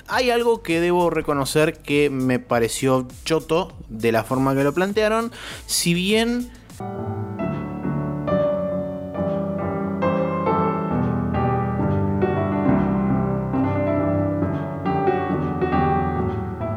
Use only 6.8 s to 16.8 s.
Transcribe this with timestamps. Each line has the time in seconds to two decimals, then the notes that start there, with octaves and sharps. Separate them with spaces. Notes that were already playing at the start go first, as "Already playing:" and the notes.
Already playing: A2 G3 F#5
6.95 A2 G3
7.39 D2 D3 F#3 E5
7.83 D2 D3 F#3
8.27 F#2 F#3 D5
8.72 F#2 F#3
9.14 F#2 E3 G3 D5
9.58 F#2 E3 G3
10.02 F#2 E3 G3 C5
10.46 F#2 E3 G3 A4
10.90 E2 B2 G3
11.34 E2 B2 G3 G4
11.78 G2 D3 G3
12.22 G2 D3 G3 F#4
12.37 E4
12.52 D4
12.65 C2 C3 E3 G3 C4
13.10 C2 C3 E3 G3
13.53 G2 E3 G3 C4
13.64 D4
13.75 D4
13.87 E4
13.97 G2 E3 G3
14.41 F#2 D3 F#3
14.85 F#2 D3 F#3 G4
15.07 F#4
15.29 E2 D3 F#3
15.61 F#4
15.72 E2 D3 F#3 G4
16.16 A2 F#3
16.60 A2 E4